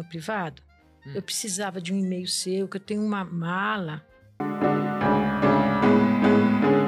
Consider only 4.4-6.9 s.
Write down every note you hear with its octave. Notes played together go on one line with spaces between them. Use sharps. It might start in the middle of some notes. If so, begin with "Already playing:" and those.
Already playing: D3 G#3 D4 F#4
D3 G#3 D4 F#4
D2 C#3 G#3 D4
D2 C#3 G#3 D4
A2 G#3 B3
A2 G#3 B3
D3 G#3 C#4 G#4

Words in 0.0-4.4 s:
privado? Hum. Eu precisava de um e-mail seu, que eu tenho uma mala,